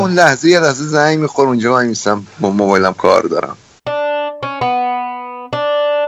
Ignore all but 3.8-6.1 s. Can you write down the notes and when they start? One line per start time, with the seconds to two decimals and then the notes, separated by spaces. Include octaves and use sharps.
3.87 D4
4.43 C#4
4.61 B3
5.53 D4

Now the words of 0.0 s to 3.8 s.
اون لحظه یه لحظه زنگ میخور اونجا وای میسم با موبایلم کار دارم.